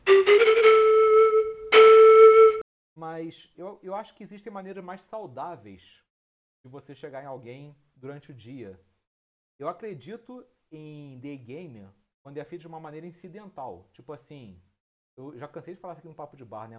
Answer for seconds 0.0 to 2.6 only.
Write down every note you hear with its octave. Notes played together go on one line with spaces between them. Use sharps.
G4
G#4
A#4
A4
A#4
A4
A4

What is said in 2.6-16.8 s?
Mas eu, eu acho que existem maneiras mais saudáveis de você chegar em alguém durante o dia. Eu acredito em day game quando é feito de uma maneira incidental. Tipo assim, eu já cansei de falar isso aqui no papo de bar, né?